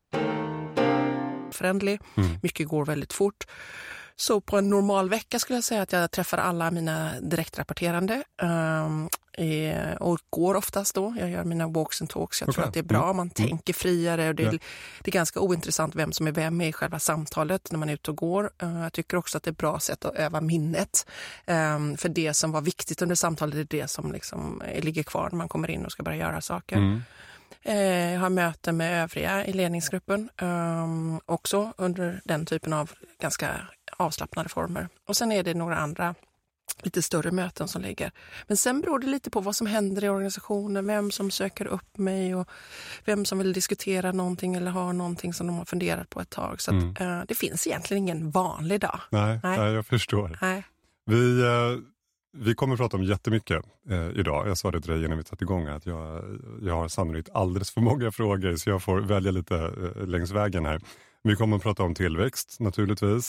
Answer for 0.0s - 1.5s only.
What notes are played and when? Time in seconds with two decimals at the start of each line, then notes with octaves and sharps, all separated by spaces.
0.13 D#2 D#3 A3 D#4
0.77 C3 F3 A#3 D4